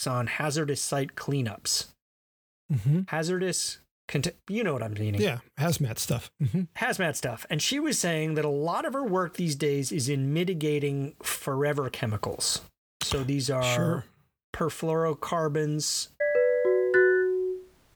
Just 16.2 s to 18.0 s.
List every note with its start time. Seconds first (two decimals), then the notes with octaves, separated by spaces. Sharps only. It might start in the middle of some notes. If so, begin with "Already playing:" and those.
Already playing: D5 G#6 B6
16.35 B4
16.65 F#4
16.94 F#4 F#6 A6